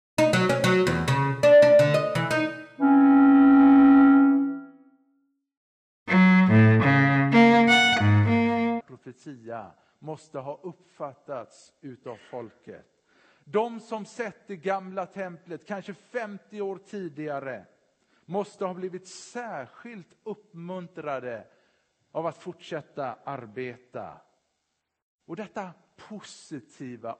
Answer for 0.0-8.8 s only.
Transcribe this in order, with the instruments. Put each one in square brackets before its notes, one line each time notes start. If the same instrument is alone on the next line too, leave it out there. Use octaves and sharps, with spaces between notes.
[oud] D#4
F#3
C#4
F#3
E2
C#3
D4
D4
D3
D#5
E3
D#4
[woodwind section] E3 C4 C#4
[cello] F#3
A2
C#3
A#3
F#5
G#2
A#3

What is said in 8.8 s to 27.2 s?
profetia måste ha uppfattats utav folket. De som sett det gamla templet, kanske 50 år tidigare, måste ha blivit särskilt uppmuntrade av att fortsätta arbeta. Och detta positiva,